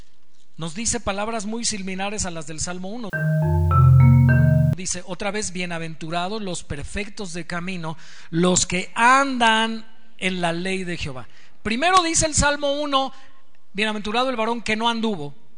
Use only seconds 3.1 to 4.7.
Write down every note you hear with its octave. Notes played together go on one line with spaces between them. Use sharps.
D#3
F2
C3
A#3
D#3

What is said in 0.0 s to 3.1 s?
nos dice palabras muy similares a las del Salmo 1.